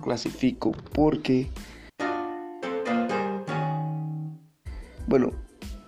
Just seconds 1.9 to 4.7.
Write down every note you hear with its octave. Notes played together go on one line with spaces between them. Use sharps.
D4 F4 F#4 D#5
C4 A4 C5
A#3 F4 B4 C5 D5 D#5
G3 G#4 A#4 C5
D#3 C#4 F#4 G#4